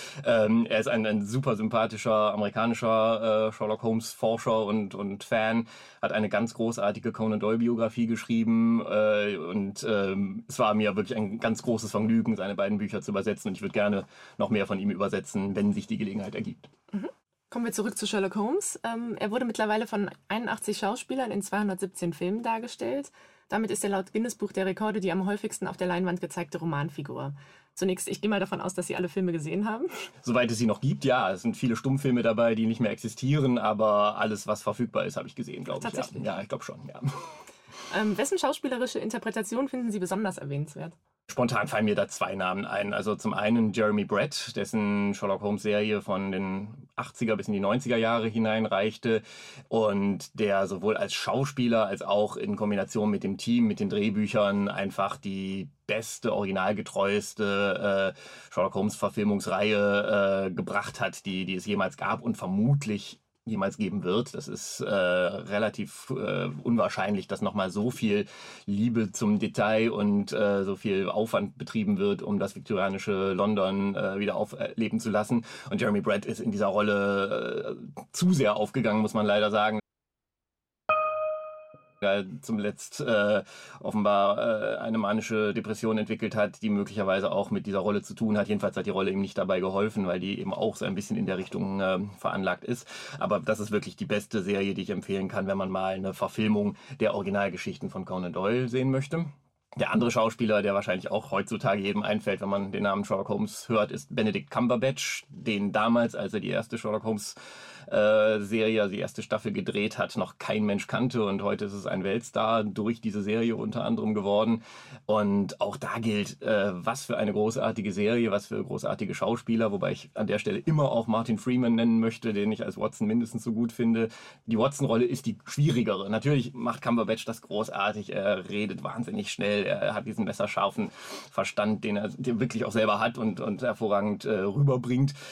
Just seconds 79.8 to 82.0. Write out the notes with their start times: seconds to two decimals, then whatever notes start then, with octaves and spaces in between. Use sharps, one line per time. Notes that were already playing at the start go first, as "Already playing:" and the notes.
80.89 D#5